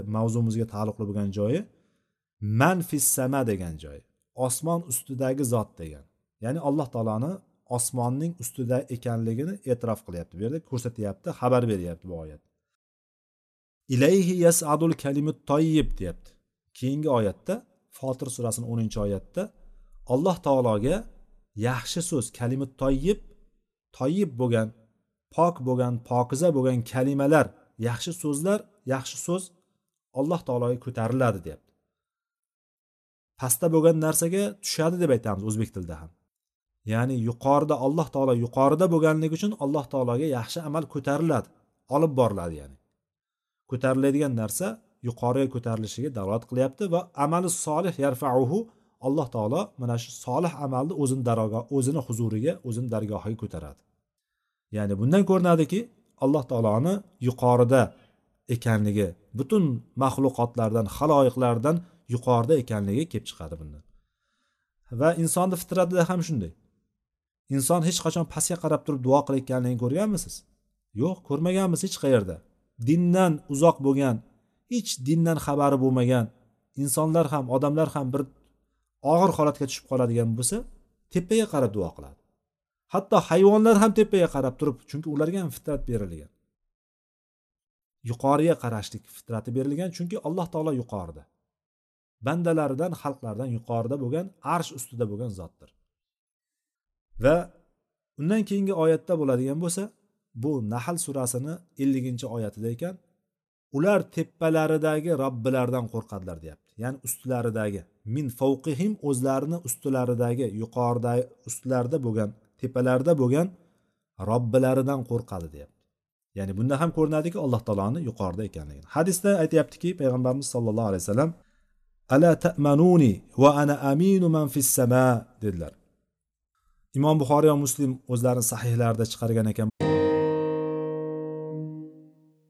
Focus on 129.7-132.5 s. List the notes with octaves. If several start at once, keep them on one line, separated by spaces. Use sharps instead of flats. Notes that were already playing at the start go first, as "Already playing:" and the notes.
D#3 C4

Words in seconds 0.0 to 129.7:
mavzumizga taalluqli bo'lgan joyi man fissama degan joy osmon ustidagi zot degan. Ya'ni alloh taoloni osmonning ustida ekanligini e'tirof qilyapti bu yerda ko'rsatyapti xabar beryapti bu oyat. Ilayhi yasadul kalimut toyib deyapti. Keyingi oyatda fotir surasini o'ninchi oyatda alloh taologa yaxshi so'z kalima toyib toyib bo'lgan pok bo'lgan pokiza bo'lgan kalimalar yaxshi so'zlar yaxshi so'z alloh taologa ko'tariladi deyapti. Pastda bo'lgan narsaga tushadi deb aytamiz o'zbek tilida ham. Ya'ni yuqorida alloh taolo yuqorida bo'lganligi uchun alloh taologa yaxshi amal ko'tariladi olib boriladi ya'ni. Ko'tariladigan narsa yuqoriga ko'tarilishiga dalolat qilyapti va amali solih yarfauhu alloh taolo mana shu solih amalni o'zini daroga o'zini huzuriga o'zini dargohiga ko'taradi. Ya'ni bundan ko'rinadiki alloh taoloni yuqorida ekanligi butun maxluqotlardan haloyiqlardan yuqorida ekanligi kelib chiqadi bundan. Va insonni fitratida ham shunday. Inson hech qachon pastga qarab turib duo qilayotganligini ko'rganmisiz? Yo'q ko'rmaganmiz hech qayerda. Dindan uzoq bo'lgan hech dindan xabari bo'lmagan insonlar ham odamlar ham bir og'ir holatga tushib qoladigan bo'lsa tepaga qarab duo qiladi. Hatto hayvonlar ham tepaga qarab turib chunki ularga ham fitrat berilgan. Yuqoriga qarashlik fitrati berilgan chunki alloh taolo yuqorida. Bandalaridan xalqlardan yuqorida bo'lgan arsh ustida bo'lgan zotdir. Va undan keyingi oyatda bo'ladigan bo'lsa bu nahl surasini elliginchi oyatida ekan. Ular tepalaridagi robbilaridan qo'rqadilar deyapti. Ya'ni ustilaridagi. Min favqihim o'zlarini ustilaridagi yuqoridagi ustilarida bo'lgan tepalarida bo'lgan robbilaridan qo'rqadi deyapti. Ya'ni bunda ham ko'rinadiki alloh taoloni yuqorida ekanligini. Hadisda aytyaptiki payg'ambarimiz sollallohu alayhi vasallam ala ta'manuni va ana aminu man fis sama dedilar. Imom buxoriy va muslim o'zlarini sahihlarida chiqargan ekan